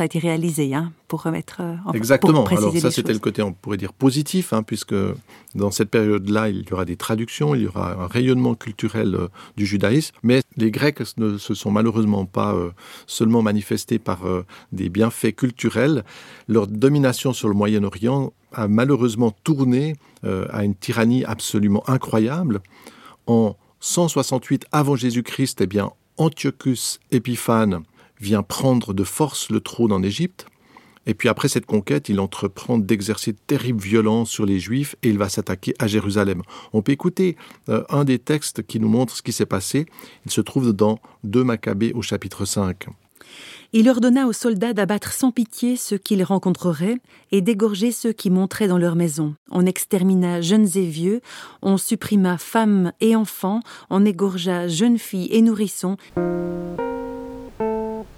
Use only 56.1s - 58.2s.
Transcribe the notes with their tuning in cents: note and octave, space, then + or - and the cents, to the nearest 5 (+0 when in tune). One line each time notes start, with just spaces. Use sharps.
F3 +0 D#4 +0
C4 +0 A#4 +15
A3 +0 A4 +0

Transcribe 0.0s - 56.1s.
a été réalisée, hein, pour remettre euh, en Exactement. Alors ça c'était le côté, on pourrait dire, positif, hein, puisque dans cette période-là, il y aura des traductions, il y aura un rayonnement culturel euh, du judaïsme, mais les Grecs ne se sont malheureusement pas euh, seulement manifestés par des bienfaits culturels. Leur domination sur le Moyen-Orient a malheureusement tourné à une tyrannie absolument incroyable en 168 avant Jésus-Christ, eh bien, Antiochus Épiphane vient prendre de force le trône en Égypte. Et puis après cette conquête, il entreprend d'exercer de terribles violences sur les Juifs et il va s'attaquer à Jérusalem. On peut écouter euh, un des textes qui nous montre ce qui s'est passé. Il se trouve dans 2 Maccabées au chapitre 5. Il ordonna aux soldats d'abattre sans pitié ceux qu'ils rencontreraient et d'égorger ceux qui montraient dans leur maison. On extermina jeunes et vieux, on supprima femmes et enfants, on égorgea jeunes filles et nourrissons.